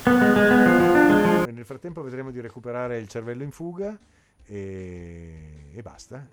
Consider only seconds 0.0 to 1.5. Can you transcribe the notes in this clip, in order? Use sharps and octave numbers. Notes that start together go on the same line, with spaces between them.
B3
G#3
G#3
B3
F3
F3
D4
G#3
F3